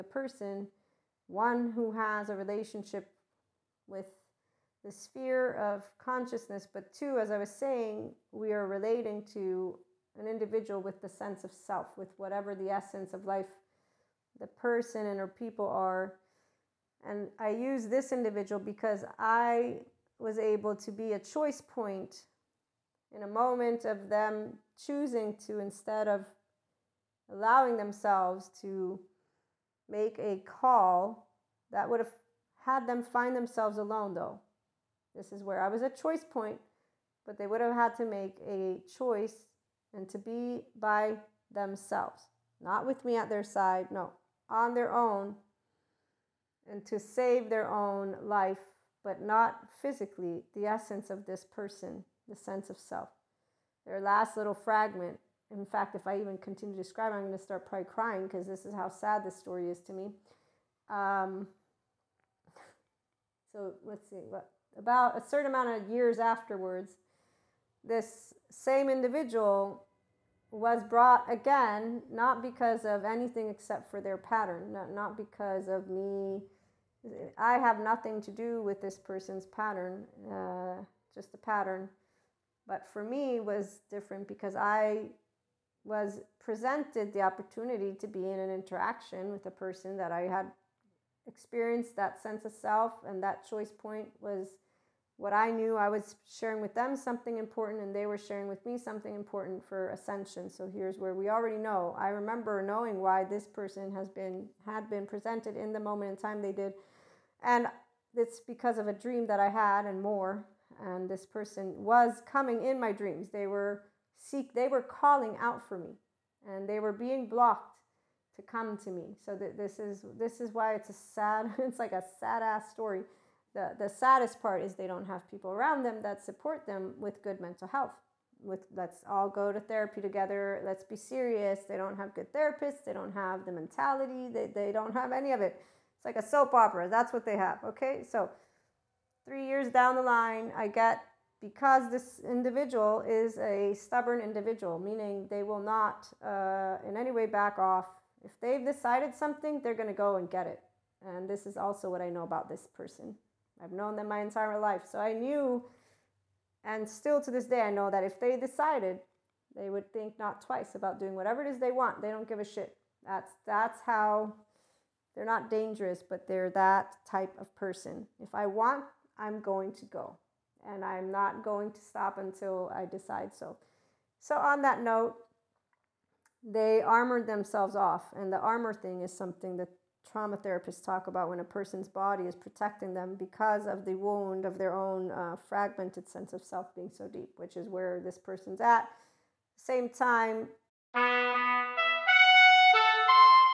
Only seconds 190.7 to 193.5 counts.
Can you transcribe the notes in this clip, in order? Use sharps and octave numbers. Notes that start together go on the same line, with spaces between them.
B3
B3
E5
F#5
A4
C6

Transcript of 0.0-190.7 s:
person, one who has a relationship with the sphere of consciousness, but two, as I was saying, we are relating to an individual with the sense of self, with whatever the essence of life the person and her people are. And I use this individual because I was able to be a choice point in a moment of them choosing to, instead of allowing themselves to make a call that would have had them find themselves alone, though. This is where I was a choice point, but they would have had to make a choice and to be by themselves, not with me at their side, no, on their own, and to save their own life, but not physically, the essence of this person the sense of self. Their last little fragment. In fact, if I even continue to describe, I'm going to start probably crying because this is how sad this story is to me. Um, so let's see, what about a certain amount of years afterwards, this same individual was brought again, not because of anything except for their pattern, not, not because of me. I have nothing to do with this person's pattern, uh, just a pattern but for me was different because I was presented the opportunity to be in an interaction with a person that I had experienced that sense of self and that choice point was what I knew, I was sharing with them something important, and they were sharing with me something important for ascension. So here's where we already know. I remember knowing why this person has been had been presented in the moment in time they did, and it's because of a dream that I had and more. And this person was coming in my dreams. They were seek. They were calling out for me, and they were being blocked to come to me. So that this is this is why it's a sad. It's like a sad ass story the, the saddest part is they don't have people around them that support them with good mental health. With let's all go to therapy together let's be serious. They don't have good therapists they don't have the mentality they, they don't have any of it. It's like a soap opera that's what they have okay? So three years down the line i get because this individual is a stubborn individual meaning they will not uh, in any way back off. If they've decided something they're going to go and get it. And this is also what i know about this person I've known them my entire life. So I knew, and still to this day, I know that if they decided, they would think not twice about doing whatever it is they want. They don't give a shit. That's that's how they're not dangerous, but they're that type of person. If I want, I'm going to go. And I'm not going to stop until I decide so. So on that note, they armored themselves off. And the armor thing is something that trauma therapists talk about when a person's body is protecting them because of the wound of their own uh, fragmented sense of self being so deep, which is where this person's at. Same time,